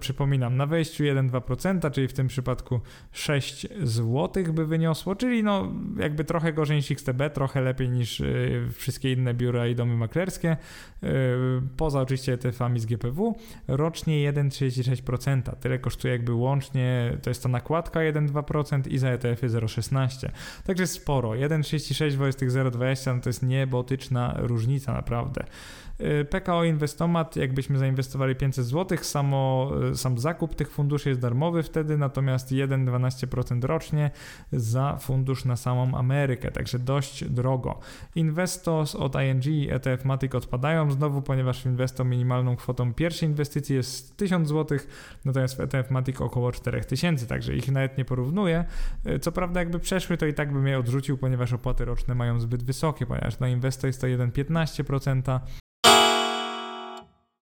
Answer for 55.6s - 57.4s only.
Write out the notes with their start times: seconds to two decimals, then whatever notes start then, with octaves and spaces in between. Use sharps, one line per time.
55.84 A#3 E4 F#4 G#4